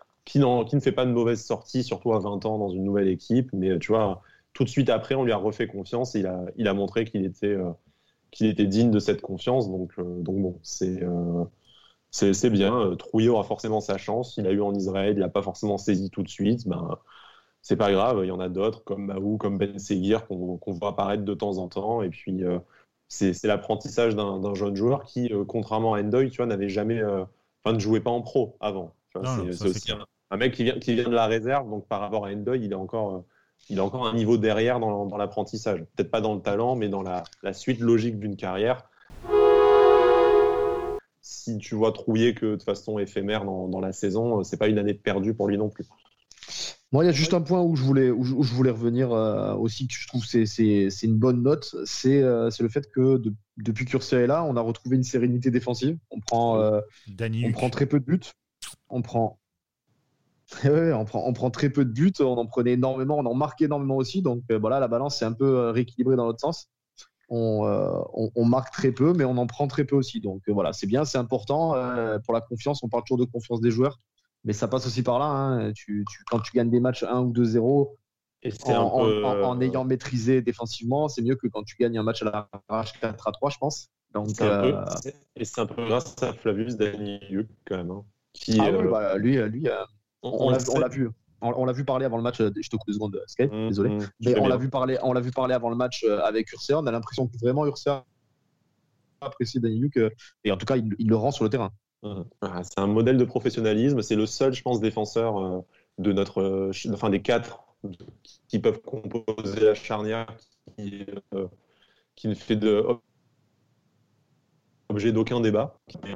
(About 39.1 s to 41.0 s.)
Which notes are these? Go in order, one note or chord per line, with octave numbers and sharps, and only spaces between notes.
F4 F#4 G#4 B4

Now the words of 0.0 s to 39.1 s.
qui, ne fait pas de mauvaise sortie, surtout à 20 ans dans une nouvelle équipe. Mais euh, tu vois, tout de suite après, on lui a refait confiance et il a, a montré qu'il était, euh, qu'il était digne de cette confiance. Donc, donc bon, c'est bien. Trouillot aura forcément sa chance. Il a eu en Israël, il n'a pas forcément saisi tout de suite. Ben, c'est pas grave, il y en a d'autres comme Mahou, comme Ben Seguir qu'on voit apparaître de temps en temps. Et puis, euh, c'est l'apprentissage d'un jeune joueur qui, euh, contrairement à Endoy, tu vois, n'avait jamais, euh, enfin, ne jouait pas en pro avant. C'est aussi un, mec qui vient, qui vient de la réserve, donc par rapport à Endoy, il est encore, il a encore un niveau derrière dans, l'apprentissage. Peut-être pas dans le talent, mais dans la, suite logique d'une carrière.